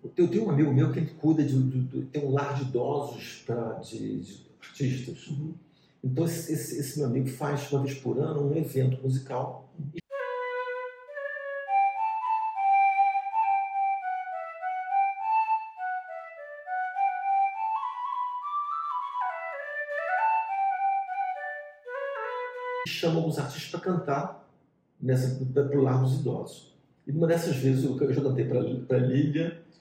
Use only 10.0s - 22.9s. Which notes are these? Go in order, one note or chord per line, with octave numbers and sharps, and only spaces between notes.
C#5
B4
D5
C#5
D5
C#5
G5
A5
B5
A5
G5
A5
G5
G5
F#5
E5
F#5
G5
A5
F#5
E5
D5
F#5
G5
F#5
G5
A5
C#6
B5
C#6
B5
D6
D6
E6
D6
B5
C#6
B5
F#5
E5
C#5
D5
D5
E5
F#5
A5
G5
F#5
G5
F#5
G5
F#5
D5
B4
C#5
A4
B4
B4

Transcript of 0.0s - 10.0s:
Eu tenho um amigo meu que cuida de, de, de tem um lar de idosos pra, de, de artistas. Uhum. Então esse, esse, esse, meu amigo faz uma vez por ano um evento musical e